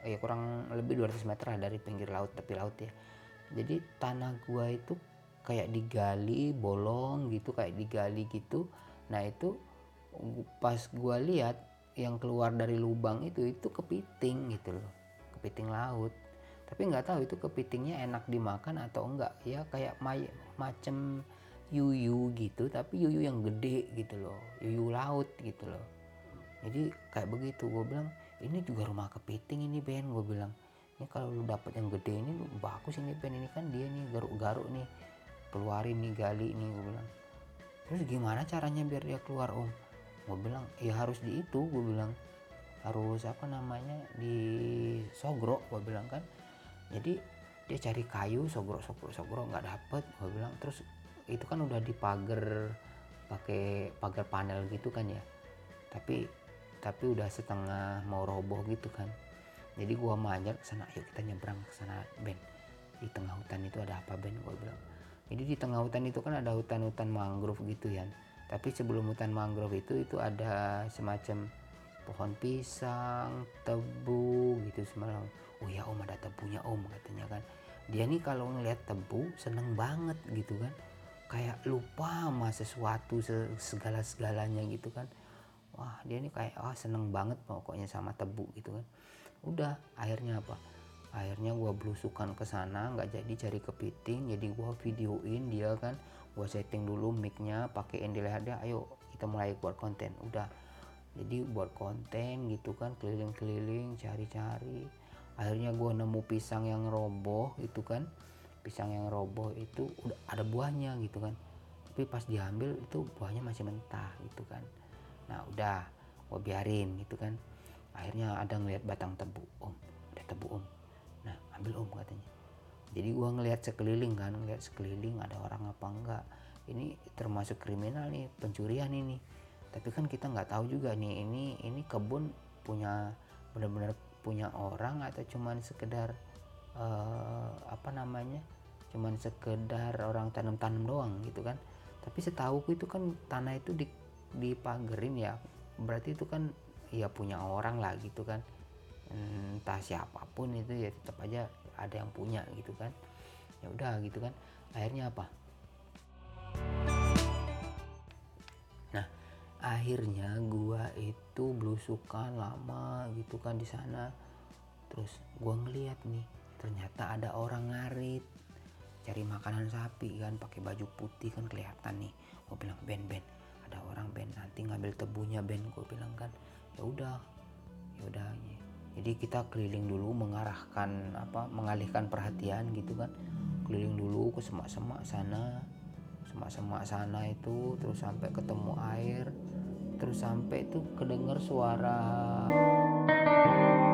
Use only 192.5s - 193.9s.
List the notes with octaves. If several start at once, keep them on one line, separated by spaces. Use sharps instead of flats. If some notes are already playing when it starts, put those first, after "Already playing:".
Already playing: D#3 B3 D4
D#4
D4
D#3 G3 C4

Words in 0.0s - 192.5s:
Ya kurang lebih 200 meter lah dari pinggir laut tepi laut ya. Jadi tanah gue itu kayak digali bolong gitu kayak digali gitu. Nah itu pas gue lihat yang keluar dari lubang itu itu kepiting gitu loh. Kepiting laut. Tapi nggak tahu itu kepitingnya enak dimakan atau enggak. Ya kayak macem yuyu gitu tapi yuyu yang gede gitu loh yuyu laut gitu loh. Jadi kayak begitu gue bilang ini juga rumah kepiting ini Ben gue bilang. Ini kalau lu dapet yang gede ini bagus ini Ben. Ini kan dia nih garuk-garuk nih keluarin nih gali nih gue bilang. Terus gimana caranya biar dia keluar om? Gue bilang ya harus di itu gue bilang. Harus apa namanya di sogro gue bilang kan. Jadi dia cari kayu sogro sogro sogro nggak dapet gue bilang. Terus itu kan udah dipagar pakai pagar panel gitu kan ya. Tapi tapi udah setengah mau roboh gitu kan. Jadi gua manjat ke sana ayo kita nyebrang ke sana Ben. Di tengah hutan itu ada apa Ben? Gua bilang. Jadi di tengah hutan itu kan ada hutan-hutan mangrove gitu ya tapi sebelum hutan mangrove itu itu ada semacam pohon pisang tebu gitu semalam. Oh ya om ada tebunya om katanya kan. Dia nih kalau ngeliat tebu seneng banget gitu kan kayak lupa sama sesuatu segala segalanya gitu kan. Wah dia ini kayak wah seneng banget pokoknya sama tebu gitu kan. Udah akhirnya apa? Akhirnya gue belusukan ke sana nggak jadi cari kepiting jadi gue videoin dia kan. Gue setting dulu micnya pakein di leher dia ayo kita mulai buat konten. Udah. Jadi buat konten gitu kan keliling-keliling cari-cari. Akhirnya gue nemu pisang yang roboh itu kan pisang yang roboh itu udah ada buahnya gitu kan. Tapi pas diambil itu buahnya masih mentah gitu kan. Nah udah gue biarin gitu kan. Akhirnya ada ngeliat batang tebu om. Ada tebu om. Nah ambil om katanya. Jadi gue ngeliat sekeliling kan ngeliat sekeliling ada orang apa enggak. Ini termasuk kriminal nih pencurian ini. Tapi kan kita nggak tahu juga nih ini ini kebun punya benar-benar punya orang atau cuman sekedar uh, apa namanya cuman sekedar orang tanam-tanam doang gitu kan. Tapi setahu itu kan tanah itu di dipagerin ya berarti itu kan ya punya orang lah gitu kan. Entah siapa pun itu ya tetap aja ada yang punya gitu kan. Ya udah gitu kan. Akhirnya apa? Nah akhirnya gua itu belusukan lama gitu kan di sana. Terus gua ngeliat nih ternyata ada orang ngarit cari makanan sapi kan pakai baju putih kan kelihatan nih. Gua bilang ben ben ada orang Ben nanti ngambil tebunya Ben gue bilang kan. Ya udah ya udah jadi kita keliling dulu mengarahkan apa mengalihkan perhatian gitu kan. Keliling dulu ke semak-semak sana semak-semak sana itu terus sampai ketemu air terus sampai itu kedengar suara